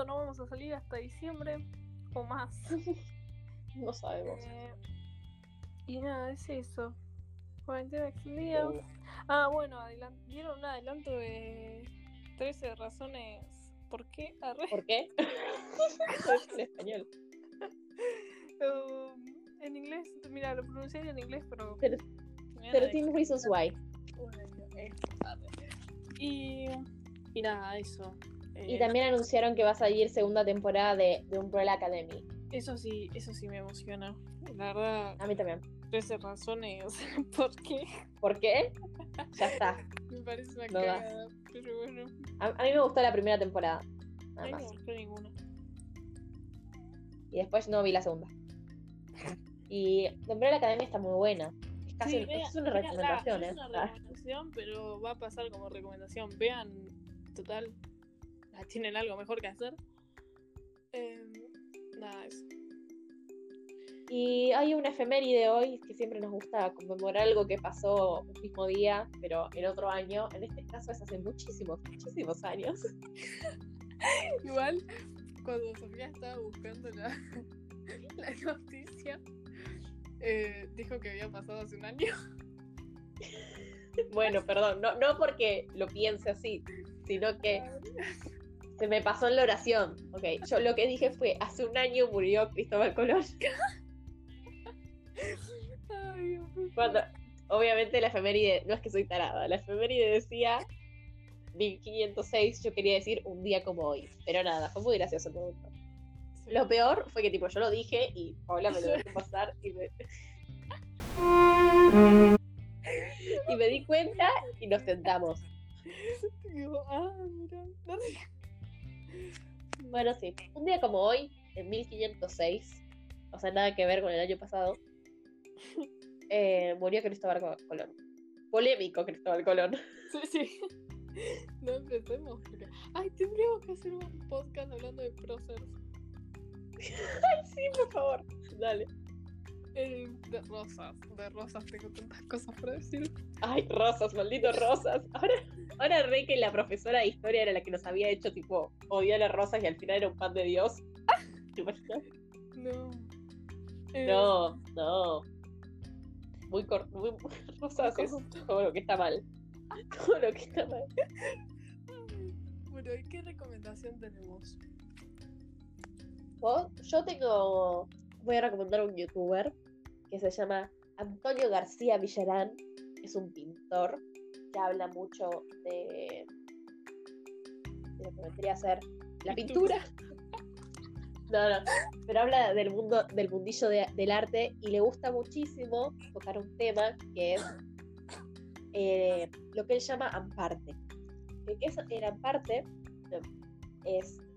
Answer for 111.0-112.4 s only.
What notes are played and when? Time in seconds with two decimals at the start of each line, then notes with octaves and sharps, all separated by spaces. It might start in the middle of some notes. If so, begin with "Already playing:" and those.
111.20 F4
111.91 G#3